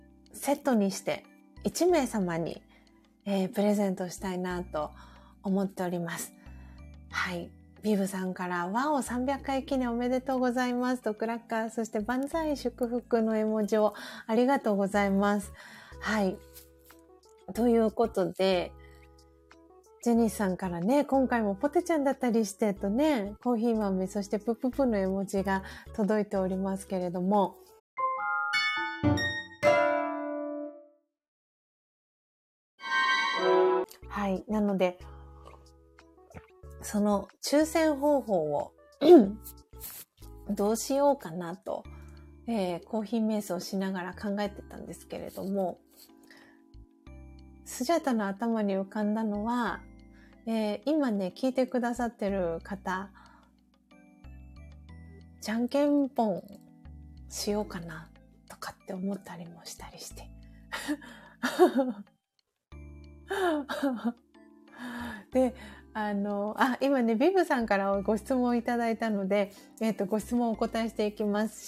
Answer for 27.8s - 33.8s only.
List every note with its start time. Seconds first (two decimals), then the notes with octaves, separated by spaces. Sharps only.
27.97 C5 C6 C7
28.17 G#5 D#6 F6
28.53 D#6 F#6 A6 C#7
28.76 E4 A5
29.03 F#2 A#2 D4
29.17 A#6
29.63 D4 E4 F5
32.84 A#5 C6 C#6 G6 B6
33.39 E3 F#3 E4